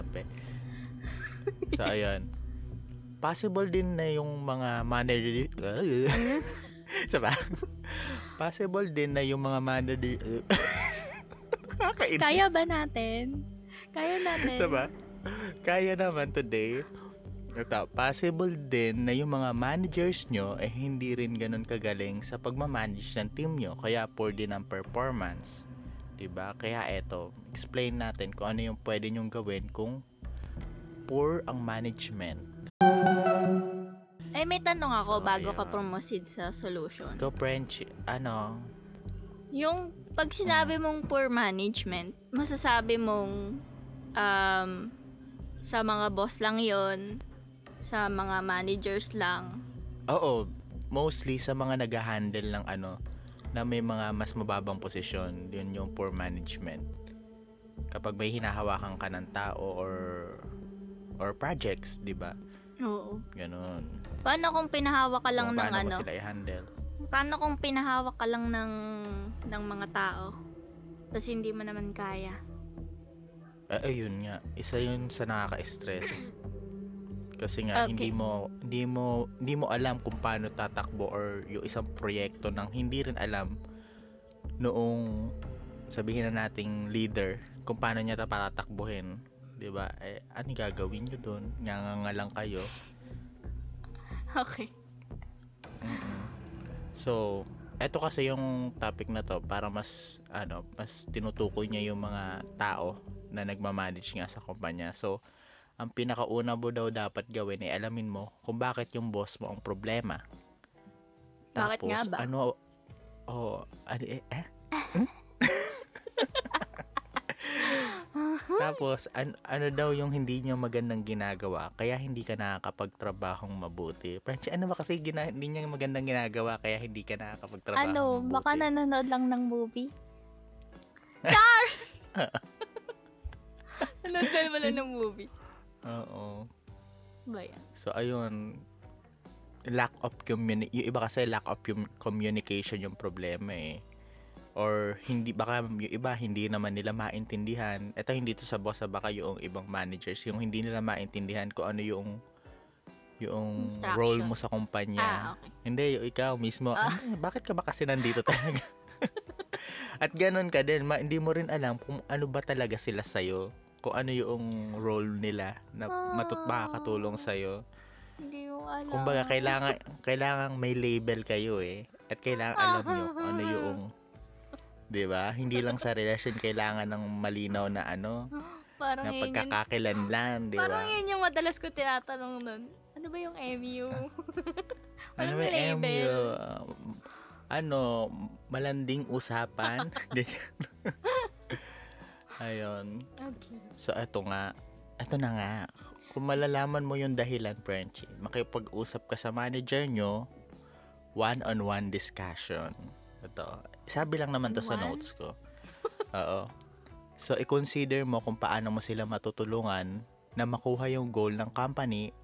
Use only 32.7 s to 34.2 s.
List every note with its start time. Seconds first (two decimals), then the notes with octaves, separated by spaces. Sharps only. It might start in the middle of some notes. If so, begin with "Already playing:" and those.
32.81 F#3 G5
33.06 F#3 F#5
33.26 E5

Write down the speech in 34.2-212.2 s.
Eh, may tanong ako So, bago ka ayun. promosid sa solution. So, French, ano, Yung pag sinabi mong poor management, masasabi mong um, sa mga boss lang yon sa mga managers lang. Oo, mostly sa mga nag-handle ng ano, na may mga mas mababang posisyon, yun yung poor management. Kapag may hinahawakan ka ng tao or or projects, 'di ba? Oo. Ganun. Paano kung pinahawak ka lang Kung ng paano ano? mo sila i-handle. Paano kung pinahawak ka lang ng ng mga tao? Tapos hindi mo naman kaya. Eh, ayun nga. Isa yun sa nakaka-stress. Kasi nga Okay. hindi mo hindi mo hindi mo alam kung paano tatakbo or yung isang proyekto nang hindi rin alam noong sabihin na nating leader kung paano niya ta patatakbuhin, 'di ba? Eh ano gagawin niyo doon? Nganga lang kayo. Okay. So, eto kasi yung topic na to para mas ano, mas tinutukoy niya yung mga tao na nagmamanage nga sa kumpanya. So, ang pinakauna mo daw dapat gawin ay alamin mo kung bakit yung boss mo ang problema. Bakit nga ba? ano oh, ano eh, eh? Hmm? Tapos, an- ano daw yung hindi niya magandang ginagawa, kaya hindi ka nakakapagtrabahong mabuti. Frenchie, ano ba kasi gina- hindi niya magandang ginagawa, kaya hindi ka nakakapagtrabaho Ano, mabuti? baka nanonood lang ng movie? Char! nanonood ka wala ng movie. Oo. Ba yan? So, ayun, lack of communi- yung iba kasi lack of communication yung problema eh. Or hindi baka yung iba hindi naman nila maintindihan. Ito hindi to sa boss, ah, baka yung ibang managers yung hindi nila maintindihan kung ano yung yung role mo sa kumpanya. Ah, okay. Hindi, yung ikaw mismo. "Ah, bakit ka ba kasi nandito talaga? At ganun ka din, ma- hindi mo rin alam kung ano ba talaga sila sa'yo. Kung ano yung role nila na matut makakatulong sa'yo. Hindi mo alam. Kumbaga, kailangan, kailangan may label kayo eh. At kailangan alam nyo kung ano yung, di ba? Hindi lang sa relasyon kailangan ng malinaw na ano, Parang na yung, pagkakakilanlan, di parang ba? yun yung madalas ko tinatanong nun. Ano ba yung MU? Ano Anong ba label? MU? Um, ano, malanding usapan? Ayun. okay. So, eto nga. Eto na nga. Kung malalaman mo yung dahilan, Frenchie, makipag-usap ka sa manager nyo, one-on-one discussion. Ito. Sabi lang naman to sa notes ko. Oo. So, i-consider mo kung paano mo sila matutulungan na makuha yung goal ng company